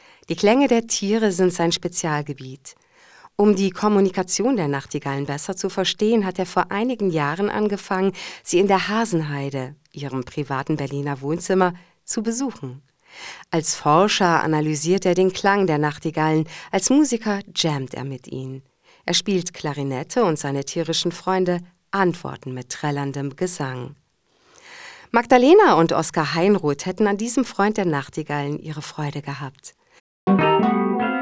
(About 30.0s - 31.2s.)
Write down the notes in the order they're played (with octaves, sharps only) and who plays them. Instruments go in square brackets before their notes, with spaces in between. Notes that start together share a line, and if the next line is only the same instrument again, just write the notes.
[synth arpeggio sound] G3 B3 F#4
[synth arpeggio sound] D#3 G4 [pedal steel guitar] D#4 A4 A#5
[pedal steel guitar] G3 B3 [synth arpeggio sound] A3 F#4
[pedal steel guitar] B3 C4 F5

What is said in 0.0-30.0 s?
Die Klänge der Tiere sind sein Spezialgebiet. Um die Kommunikation der Nachtigallen besser zu verstehen, hat er vor einigen Jahren angefangen, sie in der Hasenheide, ihrem privaten Berliner Wohnzimmer, zu besuchen. Als Forscher analysiert er den Klang der Nachtigallen, als Musiker jammt er mit ihnen. Er spielt Klarinette und seine tierischen Freunde antworten mit trällerndem Gesang. Magdalena und Oskar Heinroth hätten an diesem Freund der Nachtigallen ihre Freude gehabt.